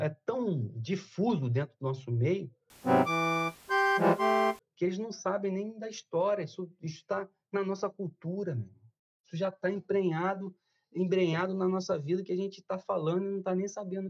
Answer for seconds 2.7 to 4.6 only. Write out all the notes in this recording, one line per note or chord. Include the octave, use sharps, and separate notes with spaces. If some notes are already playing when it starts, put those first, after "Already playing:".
G#2 C3 F#3 B3 C4
E3 D6
G4 C6 G6
E3 F3 G3 G#3
A3 G4 C6